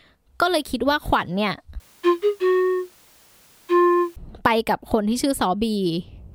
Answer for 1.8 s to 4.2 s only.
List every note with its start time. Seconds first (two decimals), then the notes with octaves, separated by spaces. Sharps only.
2.04 F4
2.23 G#4
2.40 F#4
3.69 F4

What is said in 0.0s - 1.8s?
ก็เลยคิดว่าขวัญเนี่ย